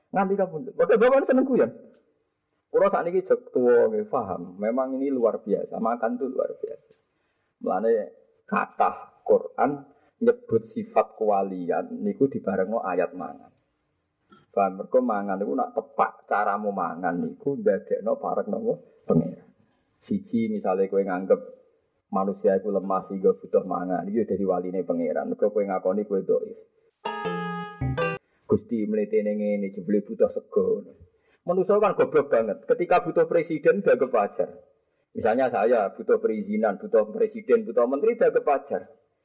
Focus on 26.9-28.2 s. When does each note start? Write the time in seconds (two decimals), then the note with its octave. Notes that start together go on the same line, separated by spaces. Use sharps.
27.05 A3 G#4 A#5
27.25 F3 A4
27.81 D2 C3
27.98 E3 G4 B4 D5 G6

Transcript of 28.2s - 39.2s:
Gusti mletene ngene jebule butuh sego. Manusia kan goblok banget. Ketika butuh presiden dia kepajar. Misalnya saya butuh perizinan, butuh presiden, butuh menteri dia kepajar.